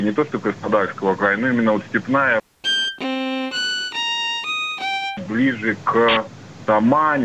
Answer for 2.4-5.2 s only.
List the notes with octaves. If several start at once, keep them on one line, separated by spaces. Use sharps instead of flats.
G6
C4
F#6
A#5
D#6
G5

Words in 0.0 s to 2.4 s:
не то что Краснодарского края, но именно вот степная,